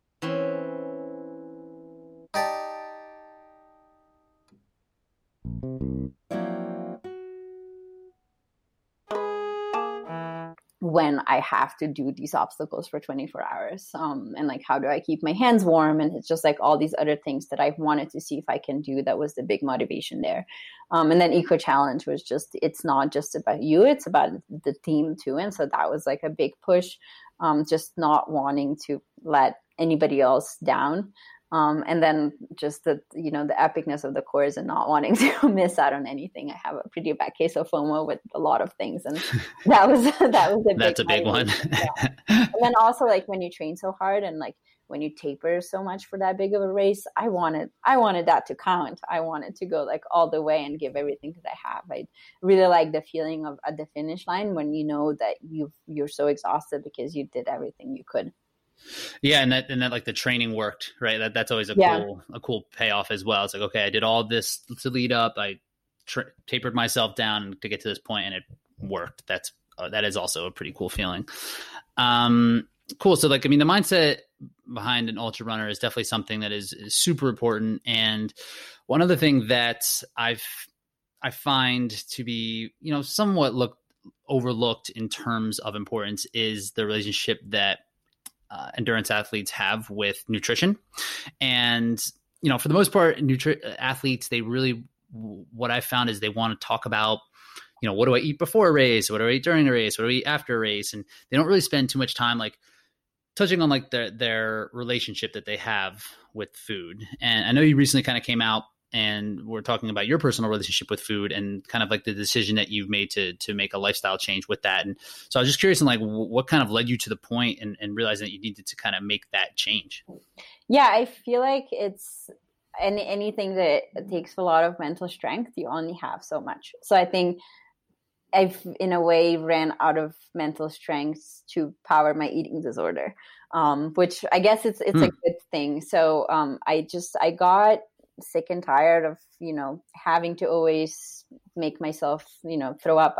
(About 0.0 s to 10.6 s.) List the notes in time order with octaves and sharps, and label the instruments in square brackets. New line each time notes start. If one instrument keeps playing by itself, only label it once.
[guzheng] E3 C4 C#4
[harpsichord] D#4 G4 D5 A5
[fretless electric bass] A#1
C3
C2
[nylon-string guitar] F3 F#3 A#3 C4 E4 D5
F#4
[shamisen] G#3 B4 [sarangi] G#4
[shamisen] A#3 G#5 A5
[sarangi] E3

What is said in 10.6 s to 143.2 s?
when I have to do these obstacles for 24 hours. Um, and like, how do I keep my hands warm? And it's just like all these other things that I wanted to see if I can do. That was the big motivation there. Um, and then Eco Challenge was just, it's not just about you, it's about the team too. And so that was like a big push, um, just not wanting to let anybody else down. Um, and then just the you know the epicness of the course and not wanting to miss out on anything. I have a pretty bad case of FOMO with a lot of things, and that was that was a big. that's a big one. yeah. And then also like when you train so hard and like when you taper so much for that big of a race, I wanted I wanted that to count. I wanted to go like all the way and give everything that I have. I really like the feeling of at the finish line when you know that you you're so exhausted because you did everything you could. Yeah, and that and that like the training worked, right? That that's always a yeah. cool a cool payoff as well. It's like okay, I did all this to lead up. I tra- tapered myself down to get to this point, and it worked. That's uh, that is also a pretty cool feeling. Um, cool. So like, I mean, the mindset behind an ultra runner is definitely something that is, is super important. And one other thing that I've I find to be you know somewhat look overlooked in terms of importance is the relationship that uh, endurance athletes have with nutrition. And, you know, for the most part, nutri- athletes, they really, what I found is they want to talk about, you know, what do I eat before a race? What do I eat during a race? What do I eat after a race? And they don't really spend too much time like touching on like their, their relationship that they have with food. And I know you recently kind of came out and we're talking about your personal relationship with food and kind of like the decision that you've made to to make a lifestyle change with that. And so I was just curious, and like, what kind of led you to the point and, and realizing that you needed to kind of make that change? Yeah, I feel like it's any anything that takes a lot of mental strength. You only have so much. So I think I've in a way ran out of mental strength to power my eating disorder, um, which I guess it's it's hmm. a good thing. So um, I just I got sick and tired of you know having to always make myself you know throw up